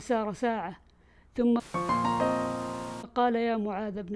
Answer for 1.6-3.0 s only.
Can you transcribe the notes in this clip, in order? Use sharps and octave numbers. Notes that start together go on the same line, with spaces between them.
F3 C#6
A#2 C6
A#2 A#5
C4 D#5